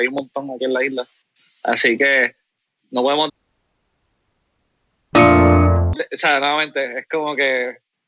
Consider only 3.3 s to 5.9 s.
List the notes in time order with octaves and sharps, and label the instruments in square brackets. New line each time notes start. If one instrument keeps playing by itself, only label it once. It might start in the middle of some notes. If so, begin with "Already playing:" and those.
[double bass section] F2 [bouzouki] A#2 [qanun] A3 F4 [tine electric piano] D4 D#6 C#7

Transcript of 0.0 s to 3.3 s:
hay un montón aquí en la isla. Así que no podemos.